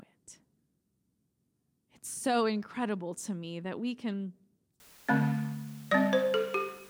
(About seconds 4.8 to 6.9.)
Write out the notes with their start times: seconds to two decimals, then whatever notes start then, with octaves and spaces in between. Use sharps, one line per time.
5.09 D3 A3 C4
5.91 G3 C4 D5
6.13 C5
6.34 A4
6.54 G4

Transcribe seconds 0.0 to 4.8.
it. It's so incredible to me that we can